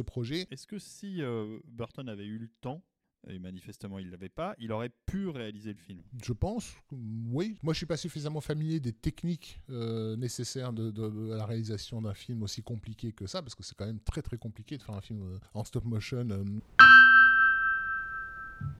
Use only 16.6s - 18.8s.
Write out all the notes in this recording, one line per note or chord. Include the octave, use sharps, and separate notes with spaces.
E6 G6